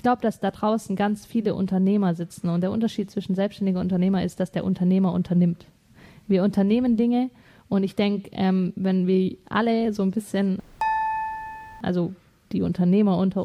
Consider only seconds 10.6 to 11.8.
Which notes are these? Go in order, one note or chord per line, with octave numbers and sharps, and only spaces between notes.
A5